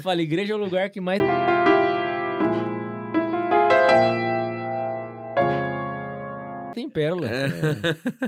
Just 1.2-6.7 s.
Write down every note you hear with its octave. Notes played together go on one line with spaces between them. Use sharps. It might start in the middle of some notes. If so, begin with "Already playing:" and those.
Already playing: F2 C3 F3 G#3 E4 G4
F4
F4
E4 G4
A#2 F3 G#3 E4
E4
F4
F4 G#4
C5 E5
A#2 F3 A#3 E5 G5
F2 C#3 F3 G#3 C#5 F5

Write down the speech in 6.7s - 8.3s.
tem pérola. É.